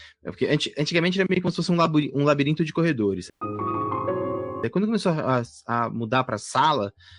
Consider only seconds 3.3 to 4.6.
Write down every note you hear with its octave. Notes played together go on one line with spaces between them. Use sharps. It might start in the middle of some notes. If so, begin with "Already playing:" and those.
G#2 D#6
F#3 C#6
D#6
G#2 C#6
C4 C6
F#3 C#5
C4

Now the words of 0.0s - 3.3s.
É porque antigamente era meio como se fosse um, labirinto, de corredores.